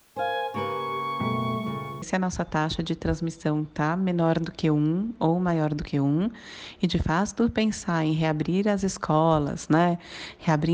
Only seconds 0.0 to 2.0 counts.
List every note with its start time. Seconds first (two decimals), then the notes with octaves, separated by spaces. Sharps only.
0.16 A#4 C5 F5 G#5
0.54 C#3 A#3 G4 B4 C#6
1.20 F#2 B2 G3 A3
1.66 C#2 A#2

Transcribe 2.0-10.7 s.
se a nossa taxa de transmissão está menor do que um ou maior do que um, e de fato pensar em reabrir as escolas, né? reabrir